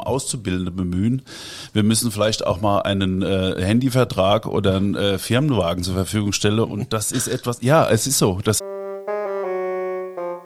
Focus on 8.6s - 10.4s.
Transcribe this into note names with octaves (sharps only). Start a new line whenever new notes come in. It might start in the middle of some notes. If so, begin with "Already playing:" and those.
Already playing: G3
G#3
G3
F#3
F3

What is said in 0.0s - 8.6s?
Auszubildende bemühen. Wir müssen vielleicht auch mal einen äh, Handyvertrag oder einen äh, Firmenwagen zur Verfügung stellen. Und das ist etwas, ja, es ist so, das